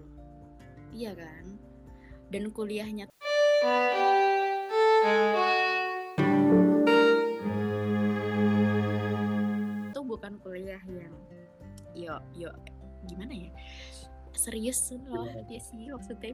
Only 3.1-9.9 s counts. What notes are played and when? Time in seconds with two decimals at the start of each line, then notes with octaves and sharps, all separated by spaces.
3.23 D5
3.64 B3
3.94 G4
4.70 A4
5.04 G#3
5.35 F#4
6.18 A2 D3 G3 D4
6.50 F#3 A4
6.87 A#4
7.41 G#2 G#4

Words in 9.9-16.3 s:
tuh bukan kuliah yang yo yo gimana ya? Serius loh, dia sih maksudnya